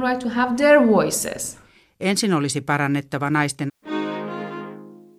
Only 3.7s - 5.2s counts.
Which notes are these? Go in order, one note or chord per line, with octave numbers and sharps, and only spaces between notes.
D#3 G#3 C4 D#4 F#4
F4